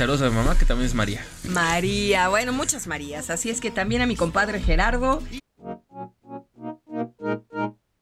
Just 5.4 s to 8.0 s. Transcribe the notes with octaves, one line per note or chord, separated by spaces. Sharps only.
D#2 C#3 F#3 A#3 D#4
A#2 F#3 C#4
A#2 F#3 C#4
B2 A#3 D#4
B2 A#3 D#4
A#2 G#3 D#4 A#4
A#2 G#3 D#4 A#4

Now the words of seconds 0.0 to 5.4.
saludos a mi mamá, que también es María. María, bueno, muchas Marías. Así es que también a mi compadre Gerardo,